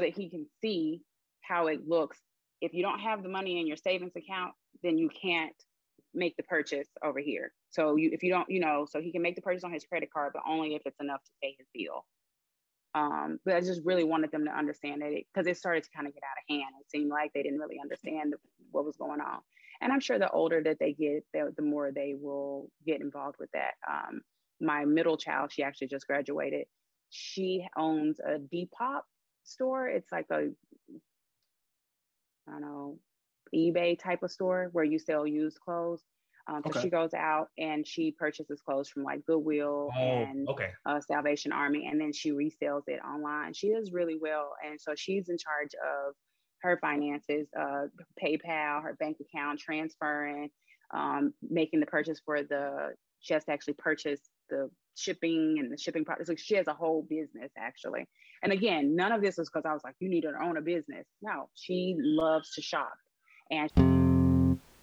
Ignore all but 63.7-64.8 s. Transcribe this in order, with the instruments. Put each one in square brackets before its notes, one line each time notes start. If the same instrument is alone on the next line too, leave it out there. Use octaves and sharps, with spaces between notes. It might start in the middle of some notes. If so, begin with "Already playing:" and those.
[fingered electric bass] F2 C3